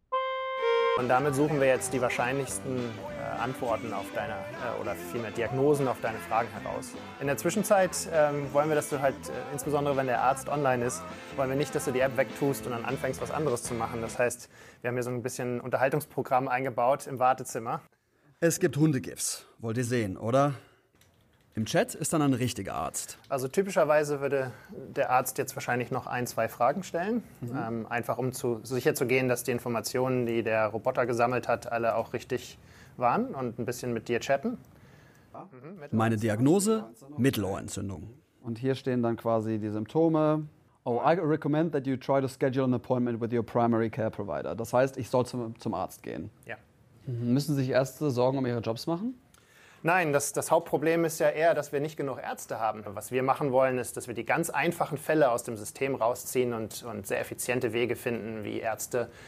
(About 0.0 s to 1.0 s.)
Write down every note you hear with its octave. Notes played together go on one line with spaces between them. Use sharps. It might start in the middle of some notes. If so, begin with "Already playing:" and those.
C5
A#4